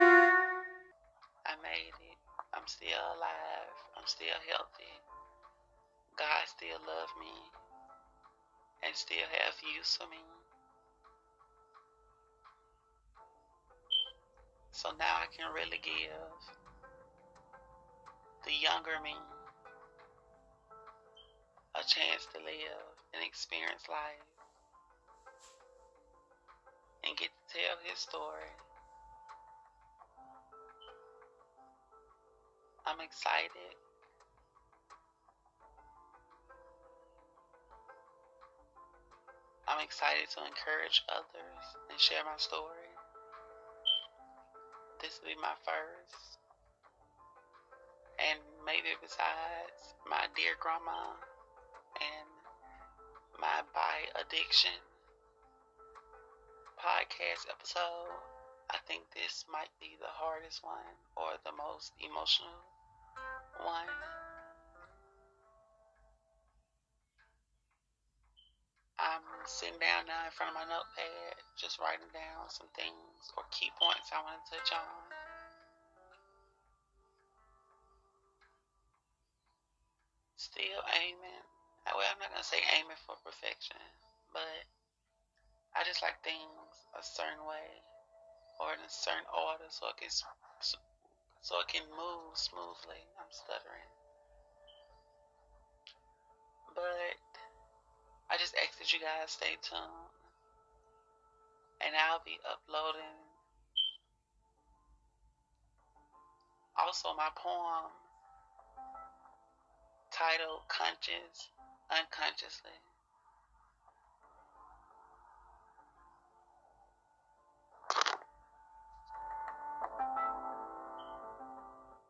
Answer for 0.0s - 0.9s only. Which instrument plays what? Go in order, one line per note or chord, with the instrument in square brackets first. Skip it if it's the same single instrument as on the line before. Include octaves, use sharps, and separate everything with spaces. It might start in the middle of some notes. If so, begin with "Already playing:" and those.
Already playing: [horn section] F4 [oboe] F#4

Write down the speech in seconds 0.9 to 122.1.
I made it. I'm still alive. I'm still healthy. God still love me and still have use for me. So now I can really give the younger me a chance to live and experience life and get to tell his story. I'm excited. I'm excited to encourage others and share my story. This will be my first. And maybe besides my dear grandma and my by addiction podcast episode, I think this might be the hardest one or the most emotional one. I'm sitting down now in front of my notepad, just writing down some things or key points I want to touch on. Still aiming. Well, I'm not going to say aiming for perfection, but I just like things a certain way or in a certain order so it can, so it can move smoothly. I'm stuttering. But I just ask that you guys stay tuned. And I'll be uploading also my poem titled Conscious Unconsciously.